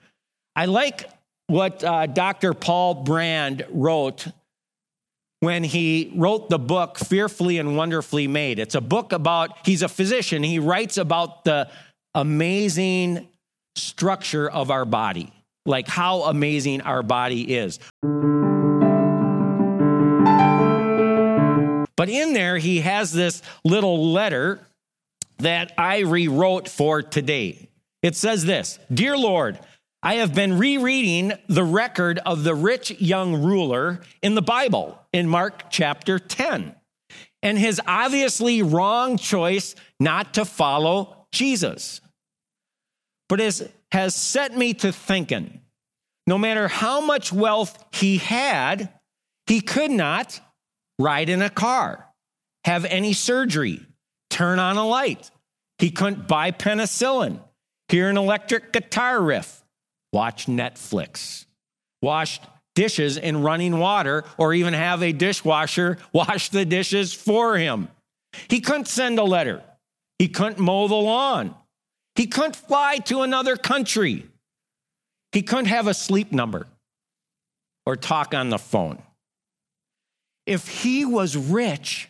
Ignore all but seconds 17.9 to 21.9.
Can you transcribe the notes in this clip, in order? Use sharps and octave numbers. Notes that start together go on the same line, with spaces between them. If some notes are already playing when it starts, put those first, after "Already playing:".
D3
D3
G3
D3
G3 E5
D3
G3
G3
G3
D3
D3
G3
A5
D3 G5
A3
A3
A3
A3
D3
D3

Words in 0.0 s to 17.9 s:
I like what uh, Dr. Paul Brand wrote when he wrote the book Fearfully and Wonderfully Made. It's a book about, he's a physician. He writes about the amazing structure of our body, like how amazing our body is.